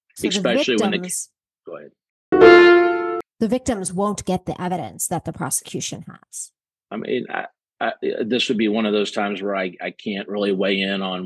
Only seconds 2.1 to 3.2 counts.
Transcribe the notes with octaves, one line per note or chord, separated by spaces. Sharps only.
F#4
F4 A4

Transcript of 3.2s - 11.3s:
the victims won't get the evidence that the prosecution has. I mean I, I, this would be one of those times where I, I can't really weigh in on